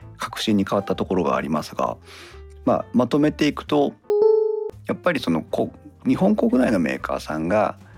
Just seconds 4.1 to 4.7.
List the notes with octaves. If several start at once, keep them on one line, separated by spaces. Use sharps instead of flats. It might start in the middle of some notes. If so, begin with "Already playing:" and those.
Already playing: G#4
A4